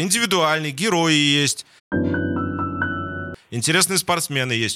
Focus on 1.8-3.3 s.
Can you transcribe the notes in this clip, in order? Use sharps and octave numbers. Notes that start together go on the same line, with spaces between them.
G1 F#2 E3 B3 D4 G6
F#6
E6
E6
F#6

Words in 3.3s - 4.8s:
интересные спортсмены есть.